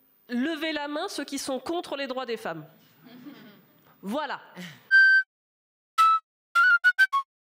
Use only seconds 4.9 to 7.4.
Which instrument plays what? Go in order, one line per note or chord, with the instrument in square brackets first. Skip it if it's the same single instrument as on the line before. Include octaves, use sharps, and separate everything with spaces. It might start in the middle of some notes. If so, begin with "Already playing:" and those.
Already playing: [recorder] G6
E6
F6
F#6
F6
F#6
G6
C#6